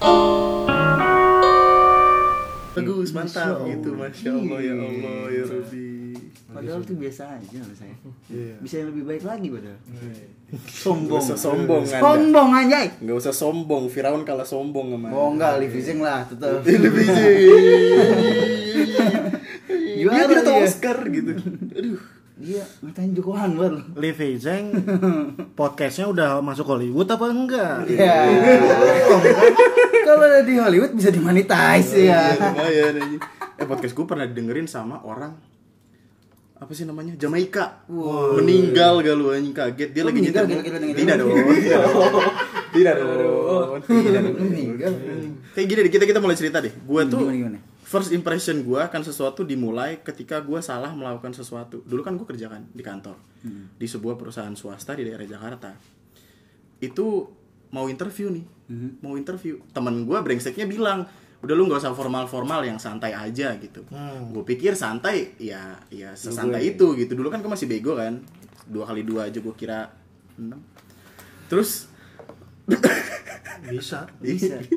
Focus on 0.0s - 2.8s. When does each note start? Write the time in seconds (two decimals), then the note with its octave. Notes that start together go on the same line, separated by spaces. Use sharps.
0.02 G#3 D4 F4
0.69 D#3 C#4
0.99 D#4 F#4 B4
1.43 C5 D5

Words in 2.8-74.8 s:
bagus, mantap Masya gitu, masya Allah ya Allah ya Rabbi. Padahal itu biasa aja menurut saya. Iya. Bisa yang lebih baik lagi padahal. Gak Sombong. usah sombong anda. Sombong anjay. Gak usah sombong, Firaun kalah sombong sama. Oh enggak, Livizing lah tetap. Dia Juara dia tuh dia. Oscar gitu. Aduh. Dia ngatain Joko Anwar loh. Livi Zeng podcastnya udah masuk Hollywood apa enggak? Ya. Kalau ada di Hollywood bisa dimonetize ya. Ya, lumayan aja. Eh podcast gue pernah dengerin sama orang apa sih namanya? Jamaika. Meninggal gak lu anjing? Kaget. Dia Oh, lagi nyetir. tidak dong. Tidak dong. Tidak dong. Tidak dong. Meninggal. kayak gini deh kita kita mulai cerita deh. Gue tuh Gimana gimana? first impression gue akan sesuatu dimulai ketika gue salah melakukan sesuatu. Dulu kan gue kerjakan di kantor di sebuah perusahaan swasta di daerah Jakarta. Itu mau interview nih. Mhm. mau interview. Temen gue brengseknya bilang udah lu nggak usah formal formal yang santai aja gitu. Hmm. gue pikir santai ya ya sesantai itu gitu. Dulu kan gue masih bego kan. Dua kali dua aja gue kira enam. Terus bisa. Bisa.